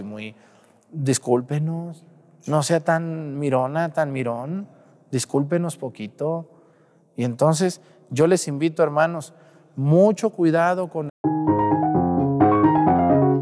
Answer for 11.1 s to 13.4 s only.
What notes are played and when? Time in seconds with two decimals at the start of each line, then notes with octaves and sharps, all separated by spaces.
11.24 D#3 G#5
11.47 G#2 A#5
11.59 A#5
11.71 D#3 G#5
11.83 F#5
11.95 F2
12.17 C#3
12.40 G#2 F#5
12.51 C#6
12.63 D#3 A#5
12.75 G#5
12.87 F2 F#5
12.98 F5
13.10 C#3 D#5
13.22 F#4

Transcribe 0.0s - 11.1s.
muy... Discúlpenos, no sea tan mirona, tan mirón, discúlpenos poquito. Y entonces yo les invito, hermanos, mucho cuidado con